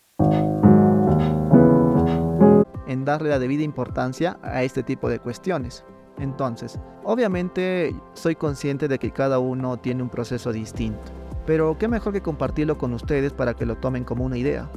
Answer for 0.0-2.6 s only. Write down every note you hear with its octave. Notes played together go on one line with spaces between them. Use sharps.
G#1
G#2 D#3 F#3
D#2
C#3 E3 B3
E2
B2 G#3 C#4 G#4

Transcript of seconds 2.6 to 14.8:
en darle la debida importancia a este tipo de cuestiones. Entonces, obviamente soy consciente de que cada uno tiene un proceso distinto. Pero qué mejor que compartirlo con ustedes para que lo tomen como una idea.